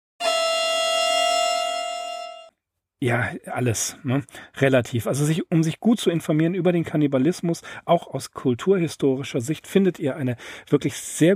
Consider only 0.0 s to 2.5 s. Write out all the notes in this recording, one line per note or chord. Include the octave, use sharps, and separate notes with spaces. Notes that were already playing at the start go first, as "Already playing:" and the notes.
E5 F5